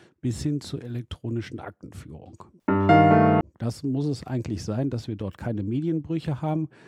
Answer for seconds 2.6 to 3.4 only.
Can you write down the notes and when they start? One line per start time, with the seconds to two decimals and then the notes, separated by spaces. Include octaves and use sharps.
2.68 G2
2.89 D#3 F5
3.11 A3